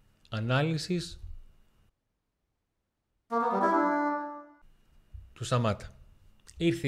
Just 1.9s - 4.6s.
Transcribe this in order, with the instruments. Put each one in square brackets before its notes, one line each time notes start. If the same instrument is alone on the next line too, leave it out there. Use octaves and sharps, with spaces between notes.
[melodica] A#3
B3
G3
E4
D4